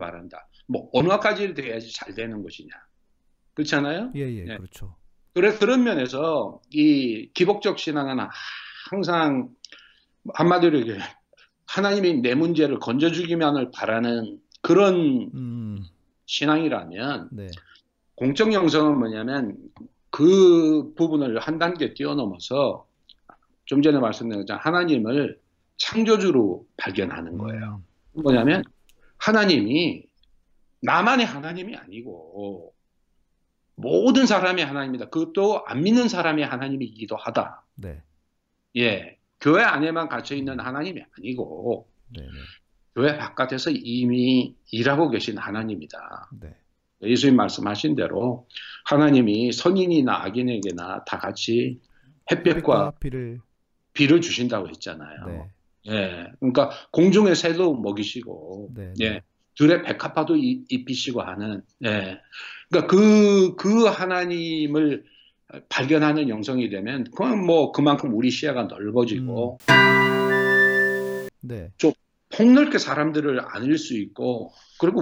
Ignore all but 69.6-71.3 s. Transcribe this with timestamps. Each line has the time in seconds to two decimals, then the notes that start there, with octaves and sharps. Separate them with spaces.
69.68 C3 G3 A#5 B5
70.30 A6